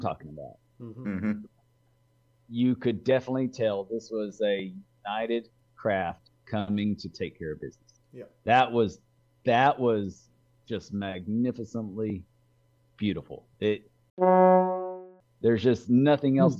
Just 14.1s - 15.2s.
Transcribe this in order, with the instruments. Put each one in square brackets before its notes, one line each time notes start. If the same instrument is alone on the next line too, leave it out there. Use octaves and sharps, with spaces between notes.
[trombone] F#3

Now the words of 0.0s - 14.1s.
talking about Mm-hmm. hmm you could definitely tell this was a united craft coming to take care of business. Yeah. That was that was just magnificently beautiful. It